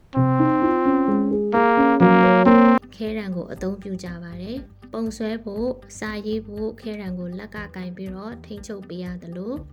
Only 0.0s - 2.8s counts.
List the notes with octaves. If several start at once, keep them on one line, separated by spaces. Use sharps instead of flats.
C3 C4
D#4
F4
C#4
G#3
G#4
A#3 G#4
C#4
F#3 A#3
C#5
A#3 C4